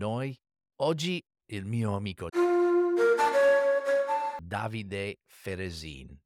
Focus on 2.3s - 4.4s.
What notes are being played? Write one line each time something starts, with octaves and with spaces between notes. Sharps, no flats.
F4
A#4
A5
C#5
C#5
A5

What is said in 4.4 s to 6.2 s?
Davide Feresin,